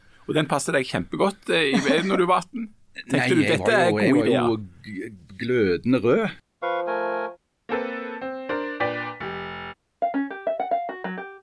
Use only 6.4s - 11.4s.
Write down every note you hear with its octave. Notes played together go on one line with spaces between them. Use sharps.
F3 B4 F5 C#6
A3 A#4 G#5
A#3 C4 A4 B4
C4
D4 A#4 C5
A#2 D4 B4 D5 G5 B6
F1 G4
F5
C#4
G4
E5
F#5
F5
F#4
F#3
G4